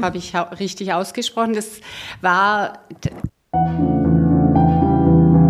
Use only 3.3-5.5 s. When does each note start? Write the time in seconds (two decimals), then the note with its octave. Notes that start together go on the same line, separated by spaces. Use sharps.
3.53 E2 F#5
3.78 C#3 F3 A3 D4
4.04 E2
4.30 C#3 F3 A3 D4
4.55 E2 G5
4.80 C#3 E3 G3
5.06 E2
5.32 C#3 E3